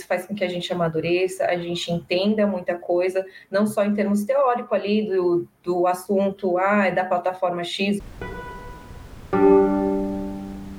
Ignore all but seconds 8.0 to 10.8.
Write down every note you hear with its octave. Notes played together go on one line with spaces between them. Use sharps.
B4
G3 D4